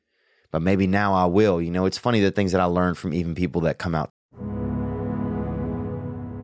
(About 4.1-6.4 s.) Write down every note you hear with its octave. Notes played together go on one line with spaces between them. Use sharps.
F1 C#2 G#2 E3 G#3 B3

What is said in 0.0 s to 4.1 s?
but maybe now I will. You know, it's funny the things that I learned from even people that come out